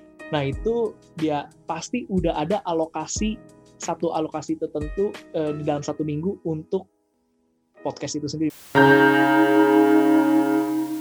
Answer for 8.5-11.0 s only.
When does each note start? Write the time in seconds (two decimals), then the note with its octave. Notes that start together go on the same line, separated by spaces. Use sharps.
8.75 C#3 D#4 A#5 G6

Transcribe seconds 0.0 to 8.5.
Nah itu dia pasti udah ada alokasi satu alokasi tertentu eh, di dalam satu minggu untuk podcast itu sendiri.